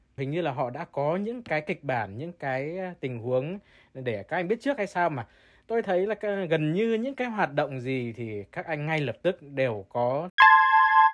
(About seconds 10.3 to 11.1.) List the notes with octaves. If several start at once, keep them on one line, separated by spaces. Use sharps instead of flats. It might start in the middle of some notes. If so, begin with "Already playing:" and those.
A5 C6 G#6